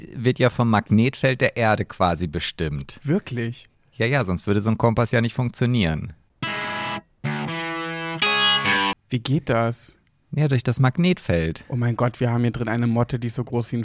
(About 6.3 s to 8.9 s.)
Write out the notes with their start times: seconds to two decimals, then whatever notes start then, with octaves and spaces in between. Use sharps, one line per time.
6.43 G#3 E4
7.25 D2
7.48 E3
8.22 G#3 G#4 C#5
8.65 G2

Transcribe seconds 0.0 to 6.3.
wird ja vom Magnetfeld der Erde quasi bestimmt. Wirklich? Ja, ja, sonst würde so ein Kompass ja nicht funktionieren.